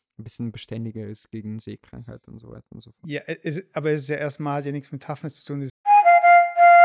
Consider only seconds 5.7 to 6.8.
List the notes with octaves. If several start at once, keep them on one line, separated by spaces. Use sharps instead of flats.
G#5
F5
F5
F5